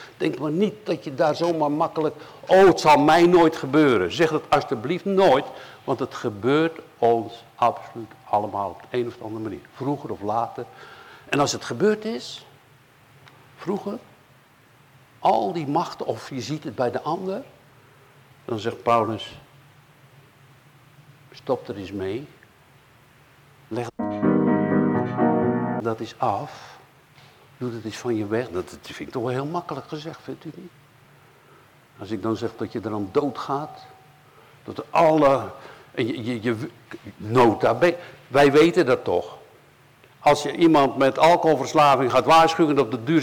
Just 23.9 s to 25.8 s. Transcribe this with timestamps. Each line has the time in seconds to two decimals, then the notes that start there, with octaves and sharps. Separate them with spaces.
23.99 G#2
24.22 D#3 G3 B3
24.47 G#2
24.70 D#3 G3 B3
24.94 B2
25.18 F#3 A#3 D#4 F#4
25.42 B2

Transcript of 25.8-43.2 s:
dat eens af Doe het eens van je weg. Dat, dat vind ik toch wel heel makkelijk gezegd, vindt u niet? Als ik dan zeg dat je er aan doodgaat. Dat alle... Je, je, je, nota Wij weten dat toch. Als je iemand met alcoholverslaving gaat waarschuwen op de duur